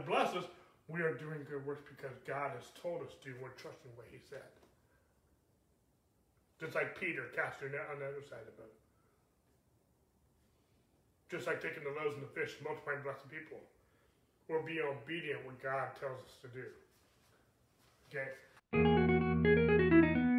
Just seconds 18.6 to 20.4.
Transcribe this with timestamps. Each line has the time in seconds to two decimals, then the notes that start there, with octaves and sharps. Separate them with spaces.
18.73 E2 B2 A#3 G#4
18.85 G#4
18.97 F#4
19.09 F#4
19.21 F#4
19.45 G#4
19.57 A#4
19.69 G#4
19.79 F#4
19.91 E4
20.03 D#4
20.15 B3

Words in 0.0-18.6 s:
will bless us. We are doing good works because God has told us to. We're trusting what He said. Just like Peter casting net on the other side of the boat. Just like taking the loaves and the fish, multiplying blessing people. We're being obedient what God tells us to do. Okay?